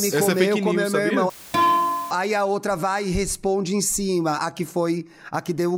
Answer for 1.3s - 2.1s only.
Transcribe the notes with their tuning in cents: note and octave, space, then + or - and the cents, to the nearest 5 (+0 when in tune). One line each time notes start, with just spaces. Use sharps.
F4 -30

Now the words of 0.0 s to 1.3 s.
me Esse é comeu, fake comeu news, meu sabia? irmão.